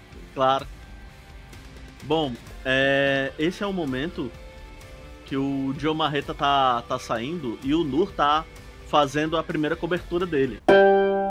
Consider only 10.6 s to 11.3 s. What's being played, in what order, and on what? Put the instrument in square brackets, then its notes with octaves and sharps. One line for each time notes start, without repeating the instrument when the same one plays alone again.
[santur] G3 G5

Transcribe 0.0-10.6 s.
claro. Bom, é, esse é o momento que o Joe Marreta tá, tá saindo e o Nur tá fazendo a primeira cobertura dele.